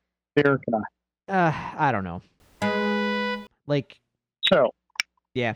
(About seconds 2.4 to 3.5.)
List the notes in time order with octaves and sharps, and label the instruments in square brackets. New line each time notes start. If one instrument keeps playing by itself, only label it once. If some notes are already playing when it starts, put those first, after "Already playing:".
[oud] G#3 [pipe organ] B4